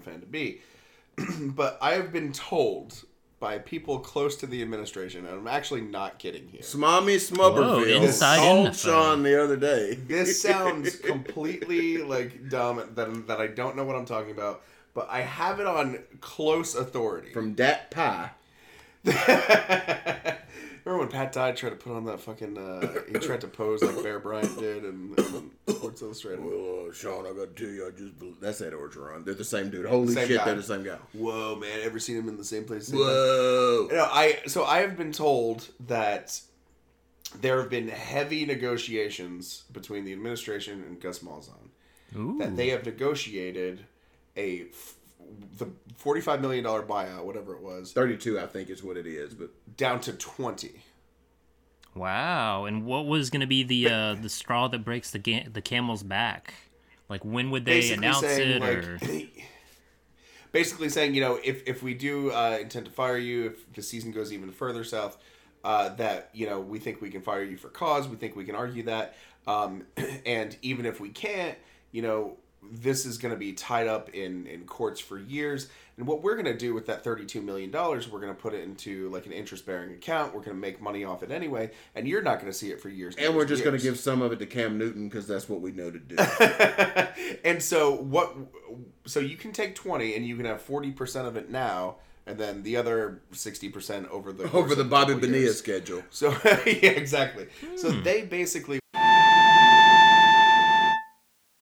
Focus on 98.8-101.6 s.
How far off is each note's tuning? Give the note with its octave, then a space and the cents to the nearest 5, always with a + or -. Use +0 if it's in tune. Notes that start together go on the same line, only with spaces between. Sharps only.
A5 +5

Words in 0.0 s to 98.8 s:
fan to be. but I have been told by people close to the administration, and I'm actually not kidding here. Smommy Smubberville Whoa, inside called info. Sean the other day. This sounds completely like dumb that that I don't know what I'm talking about, but I have it on close authority. from Dat Pie. Remember when Pat Dye tried to put on that fucking? Uh, he tried to pose like Bear Bryant did in, in Sports Illustrated. Well, uh, Sean, I got to tell you, I just bel- that's Ed Orgeron. They're the same dude. Holy Same shit, guy. they're the same guy. Whoa, man! Ever seen him in the same place? same time? Whoa. No, I so I have been told that there have been heavy negotiations between the administration and Gus Malzahn. Ooh. That they have negotiated a f- the forty five million dollar buyout, whatever it was, Thirty-two, I think, is what it is. But down to twenty. Wow. And what was going to be the uh, the straw that breaks the ga- the camel's back? Like when would they Basically announce saying, it? Or basically saying, you know, if if we do uh, intend to fire you, if the season goes even further south, uh, that you know we think we can fire you for cause. We think we can argue that, um, and even if we can't, you know, this is going to be tied up in in courts for years. And what we're going to do with that thirty two million dollars, we're going to put it into like an interest bearing account. We're going to make money off it anyway, and you're not going to see it for years. And we're just going to give some of it to Cam Newton because that's what we know to do. and so what? So you can take twenty, and you can have forty percent of it now, and then the other sixty percent over the Over the Bobby couple Bonilla years. schedule. So yeah, exactly. So Hmm. they basically